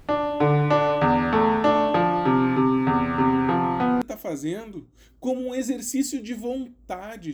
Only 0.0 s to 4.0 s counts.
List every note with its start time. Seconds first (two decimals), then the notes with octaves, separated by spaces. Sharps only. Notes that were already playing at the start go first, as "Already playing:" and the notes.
0.09 D4
0.40 D3
0.70 D4
1.01 E2
1.33 A3
1.64 D4
1.94 F3
2.25 C3
2.56 C3
2.87 E2
3.18 C3
3.49 F3
3.80 B3